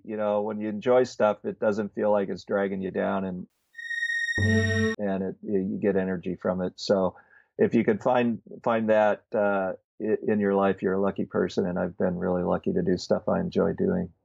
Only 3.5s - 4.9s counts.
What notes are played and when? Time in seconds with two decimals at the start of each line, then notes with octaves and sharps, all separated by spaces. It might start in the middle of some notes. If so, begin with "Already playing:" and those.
3.73 A#6
4.38 G2 A3